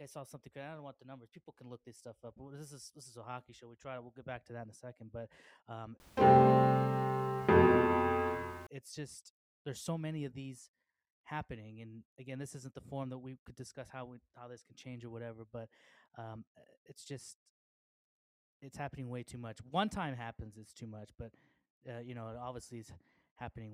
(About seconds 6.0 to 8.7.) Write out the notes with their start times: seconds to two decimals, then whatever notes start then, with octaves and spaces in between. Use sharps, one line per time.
6.17 C3 G3 A3 C4
7.49 F2 B2